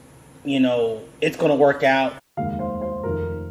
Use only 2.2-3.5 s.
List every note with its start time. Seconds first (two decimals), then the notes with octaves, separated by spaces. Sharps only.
2.37 F1 D#2 D#3 G#3 F5
2.59 C5
2.81 C5
3.03 F1 F2 D#3 A#4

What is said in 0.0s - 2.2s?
you know, it's going to work out.